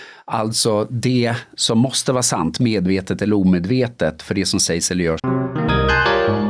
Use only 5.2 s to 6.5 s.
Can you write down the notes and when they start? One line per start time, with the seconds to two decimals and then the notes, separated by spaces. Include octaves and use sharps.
5.24 C3 F#3
5.56 D#3 A#3
5.68 C2 G3 A#4 D#5 D#6 G#6
5.89 G#5 A5 C6 F#6 G6
6.05 F4 G4 A#4 C#5 D5
6.28 G#2